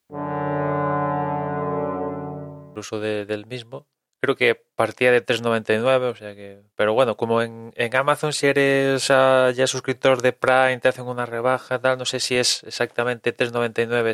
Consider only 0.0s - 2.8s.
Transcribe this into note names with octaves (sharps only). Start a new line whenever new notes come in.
F#2 D3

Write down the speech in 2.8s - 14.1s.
uso del mismo. Creo que partía de 3.99, o sea que... Pero bueno, como en, en Amazon si eres ah, ya suscriptor de Prime, te hacen una rebaja, tal, no sé si es exactamente 3.99,